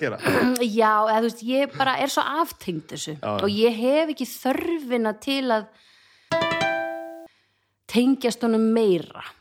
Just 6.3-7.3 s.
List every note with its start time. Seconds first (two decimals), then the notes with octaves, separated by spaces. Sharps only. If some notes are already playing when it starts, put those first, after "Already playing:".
6.32 E4
6.41 D5
6.51 E5
6.61 G5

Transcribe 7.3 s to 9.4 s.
tengjast honum meira